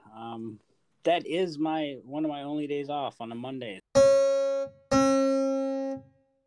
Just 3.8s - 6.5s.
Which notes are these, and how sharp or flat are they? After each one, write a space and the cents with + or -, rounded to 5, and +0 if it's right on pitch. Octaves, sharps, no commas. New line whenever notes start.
C#4 -20
C#4 -45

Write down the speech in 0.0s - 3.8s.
um, that is my one of my only days off on a Monday.